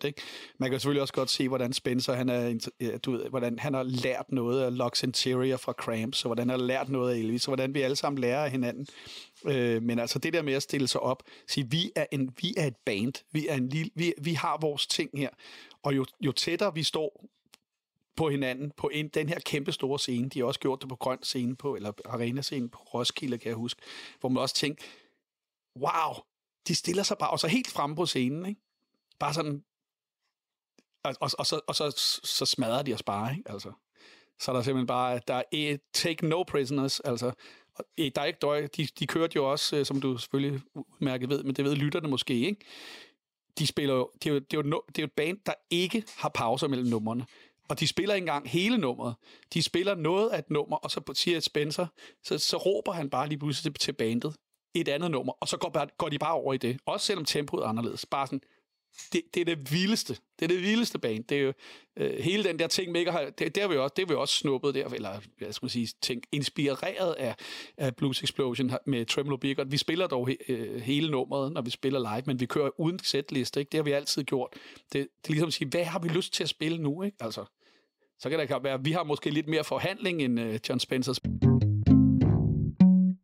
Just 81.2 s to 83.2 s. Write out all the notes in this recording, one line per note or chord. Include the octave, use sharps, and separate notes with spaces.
F1
F#2 C3 A#3
G#2
F2 C#3 G#3 C4
A1 D2 G#2
F#3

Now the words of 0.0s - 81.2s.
Ikke? Man kan selvfølgelig også godt se, hvordan Spencer han er, du ved, hvordan han har lært noget af Lux Interior fra Cramps, og hvordan han har lært noget af Elvis, og hvordan vi alle sammen lærer af hinanden. Øh, men altså det der med at stille sig op, sige, vi er, en, vi er et band, vi, er en lille, vi, vi har vores ting her, og jo, jo tættere vi står på hinanden på en, den her kæmpe store scene, de har også gjort det på grøn scene på, eller arena scene på Roskilde, kan jeg huske, hvor man også tænkte, wow, de stiller sig bare, og så helt frem på scenen, ikke? Bare sådan, og, og, og, så, og så, så smadrer de os bare, ikke? Altså, så er der simpelthen bare, der er e, take no prisoners, altså, e, der er ikke døj, de, de kørte jo også, øh, som du selvfølgelig udmærket ved, men det ved lytterne måske, ikke? De spiller jo, det er jo, det er jo, det er jo et band, der ikke har pauser mellem numrene. Og de spiller ikke engang hele nummeret. De spiller noget af et nummer, og så siger Spencer, så, så råber han bare lige pludselig til bandet et andet nummer, og så går, går de bare over i det. Også selvom tempoet er anderledes. Bare sådan, det, det er det vildeste. Det er det vildeste band. Det er jo øh, hele den der ting, Mega har, det, det, har vi også, det har vi også snuppet der, eller hvad skal man sige, ting, inspireret af, af Blues Explosion med Tremolo Bigot. Vi spiller dog he, øh, hele nummeret, når vi spiller live, men vi kører uden setliste, ikke? Det har vi altid gjort. Det, det er ligesom at sige, hvad har vi lyst til at spille nu, ikke? Altså, så kan det være, at vi har måske lidt mere forhandling end uh, John Spencers